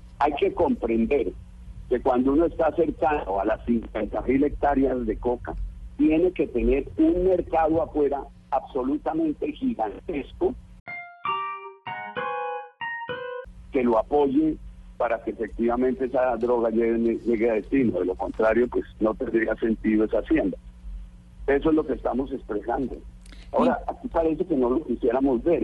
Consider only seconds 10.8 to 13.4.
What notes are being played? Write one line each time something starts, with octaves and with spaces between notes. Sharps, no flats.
F5
G4 A#5 D6
G#3 F#5 A#5
B4 C5 G#5 C6 C#6
A#5
B4 C5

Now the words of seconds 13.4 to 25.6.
que lo apoye para que efectivamente esa droga llegue, a destino. De lo contrario, pues no tendría sentido esa hacienda. Eso es lo que estamos expresando. Ahora, aquí parece que no lo quisiéramos ver.